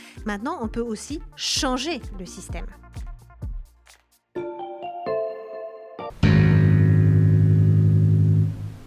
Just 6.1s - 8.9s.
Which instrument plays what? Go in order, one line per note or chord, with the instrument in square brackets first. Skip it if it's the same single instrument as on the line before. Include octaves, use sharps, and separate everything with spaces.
[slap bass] G#1 F#2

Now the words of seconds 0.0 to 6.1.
Maintenant, on peut aussi changer le système.